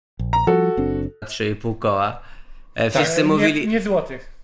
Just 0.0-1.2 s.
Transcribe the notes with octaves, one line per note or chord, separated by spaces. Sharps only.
A#1
A#5
F3 G3 F#4 A4
F#1 C4 D4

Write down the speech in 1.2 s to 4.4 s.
3,5 koła. E, wszyscy E, mówili... Nie, nie złotych.